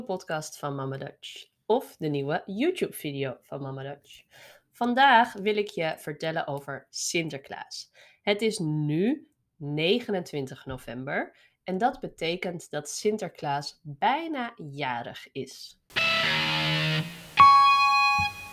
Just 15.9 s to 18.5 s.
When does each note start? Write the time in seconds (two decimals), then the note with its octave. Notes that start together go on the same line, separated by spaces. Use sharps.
15.97 C#2 E5
16.24 D#2
17.40 G#5 C#6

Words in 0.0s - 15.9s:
podcast van Mama Dutch. Of de nieuwe YouTube-video van Mama Dutch. Vandaag wil ik je vertellen over Sinterklaas. Het is nu 29 november en dat betekent dat Sinterklaas bijna jarig is.